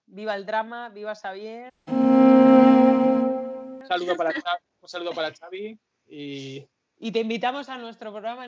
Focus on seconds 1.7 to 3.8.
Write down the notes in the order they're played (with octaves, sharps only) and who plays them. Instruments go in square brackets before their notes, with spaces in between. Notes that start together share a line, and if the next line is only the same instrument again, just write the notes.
[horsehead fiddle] A#3 C4